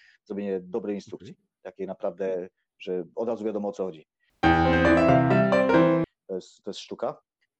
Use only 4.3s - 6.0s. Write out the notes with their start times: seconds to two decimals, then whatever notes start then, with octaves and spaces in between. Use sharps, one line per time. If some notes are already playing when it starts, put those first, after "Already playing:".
4.43 E2 G5
4.65 C4
4.73 C5
4.85 E3 D5
4.97 E5
5.08 C3 F5
5.30 G3 E5
5.52 C4 D5
5.69 A#4
5.74 E3 C5